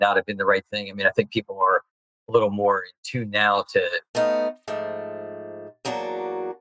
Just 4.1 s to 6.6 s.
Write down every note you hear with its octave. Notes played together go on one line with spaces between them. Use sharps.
A3 B3 D#4 F5
G#2 F3 A3
E2 F#3 A#3 D4 F#4